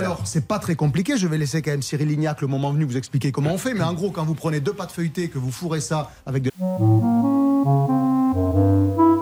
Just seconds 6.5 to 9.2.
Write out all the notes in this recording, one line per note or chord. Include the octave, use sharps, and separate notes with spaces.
F#3
A2
A#3
C#4
C#3
C4
F#2
G2
E4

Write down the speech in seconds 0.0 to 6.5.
Alors, c'est pas très compliqué. Je vais laisser quand même Cyril Lignac, le moment venu, vous expliquer comment on fait. Mais en gros, quand vous prenez deux pâtes feuilletées, que vous fourrez ça avec de